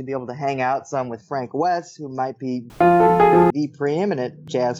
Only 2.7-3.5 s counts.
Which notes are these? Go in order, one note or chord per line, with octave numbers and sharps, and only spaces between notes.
F3 F4
A4
F3
G#4
F3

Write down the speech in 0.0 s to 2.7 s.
be able to hang out some with Frank Wess, who might be